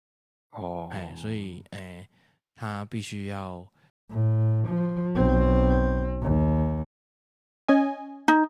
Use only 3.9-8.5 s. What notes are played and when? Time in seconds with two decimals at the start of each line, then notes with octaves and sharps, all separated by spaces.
4.10 A2
4.68 F3
5.16 B1 C4
6.22 D#2
7.68 C#4 D#5 G#5
8.28 D#4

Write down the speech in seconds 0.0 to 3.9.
哦，哎、欸，所以诶、欸，他必须要